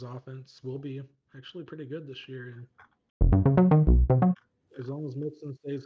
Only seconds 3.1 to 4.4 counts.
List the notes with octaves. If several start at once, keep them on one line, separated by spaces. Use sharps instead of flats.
F1
G2
C#3
F#3
D#3
B1
C3
F#3